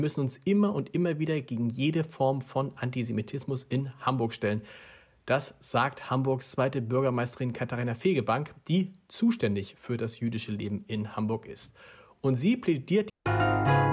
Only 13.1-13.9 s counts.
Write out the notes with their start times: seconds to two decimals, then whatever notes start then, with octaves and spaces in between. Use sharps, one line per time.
13.26 G#1 F4 F#4
13.39 C4 D#4 F5
13.65 C#3 C#4 F4 G#4 B4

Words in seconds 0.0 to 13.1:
müssen uns immer und immer wieder gegen jede Form von Antisemitismus in Hamburg stellen. Das sagt Hamburgs zweite Bürgermeisterin Katharina Fegebank, die zuständig für das jüdische Leben in Hamburg ist. Und sie plädiert